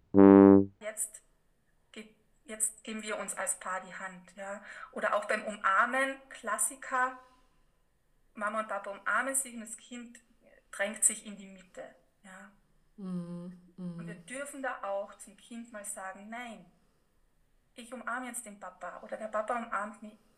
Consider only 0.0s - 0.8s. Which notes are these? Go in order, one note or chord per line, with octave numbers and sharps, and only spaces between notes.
G2